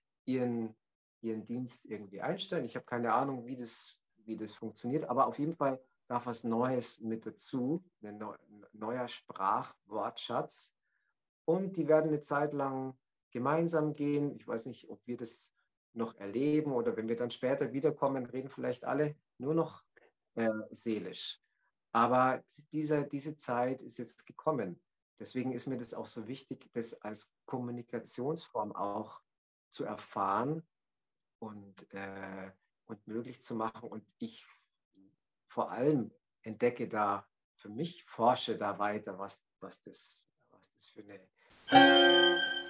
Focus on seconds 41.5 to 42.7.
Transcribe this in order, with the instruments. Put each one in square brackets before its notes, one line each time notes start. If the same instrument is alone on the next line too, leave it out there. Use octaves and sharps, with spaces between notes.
[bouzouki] F3 F#5 [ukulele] C#4 C#5 G5 [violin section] G6